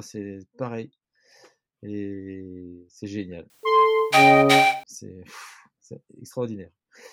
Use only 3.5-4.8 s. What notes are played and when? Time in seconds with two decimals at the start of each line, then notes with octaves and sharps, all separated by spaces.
3.65 A4 C6
4.13 C#3 D#5 G5
4.49 G5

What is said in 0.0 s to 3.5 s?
C'est pareil et c'est génial.